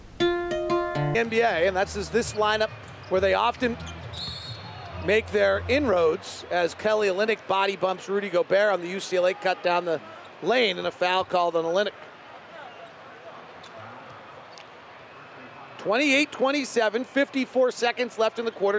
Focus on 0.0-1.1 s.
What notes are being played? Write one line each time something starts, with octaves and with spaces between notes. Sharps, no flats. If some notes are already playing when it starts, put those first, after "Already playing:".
F4
D#5
F4
D3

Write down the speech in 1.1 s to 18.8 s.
NBA, and that's is this lineup where they often make their inroads as Kelly Olynyk body bumps Rudy Gobert on the UCLA cut down the lane and a foul called on Olynyk. 28 27, 54 seconds left in the quarter.